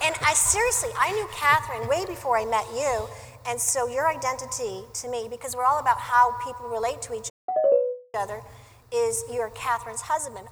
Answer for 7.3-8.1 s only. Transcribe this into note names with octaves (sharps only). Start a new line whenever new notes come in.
F#5
D#5
C#5
B4